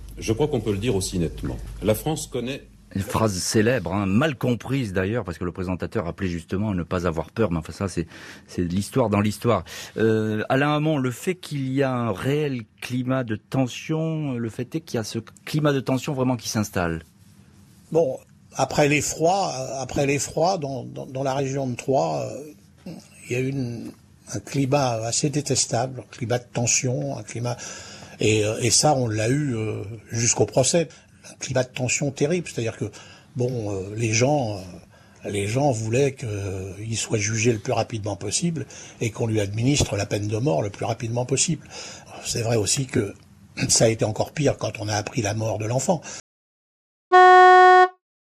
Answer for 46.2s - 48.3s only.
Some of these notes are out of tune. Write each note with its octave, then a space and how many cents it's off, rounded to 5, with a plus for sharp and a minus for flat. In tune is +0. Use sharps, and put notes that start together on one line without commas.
F#4 -15